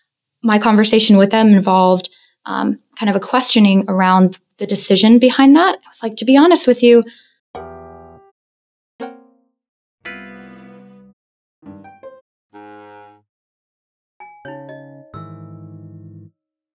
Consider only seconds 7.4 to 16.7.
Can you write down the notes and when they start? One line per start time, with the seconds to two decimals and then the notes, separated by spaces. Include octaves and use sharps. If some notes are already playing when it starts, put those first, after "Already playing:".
7.55 E2 F3 G4 A#4 F#5
9.00 A#3 C4 A#4 C#5 F#5 G5
10.05 C2 B3 E4 F4 B4
11.62 G2 D#3
11.84 G5
12.03 C5
12.53 G#2
14.20 G#5
14.45 C#3 D#4 C#5
14.69 D#5
15.14 G#2 D#3 E3 E6